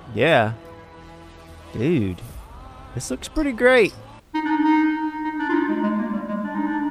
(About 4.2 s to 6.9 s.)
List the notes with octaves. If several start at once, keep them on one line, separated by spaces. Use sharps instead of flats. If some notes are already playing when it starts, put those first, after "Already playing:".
D#4
D4
D#4
D#4
D#4
D4
F4
D#4
G#3
G#3
A#3
G3
G#3
D4
D#4
D4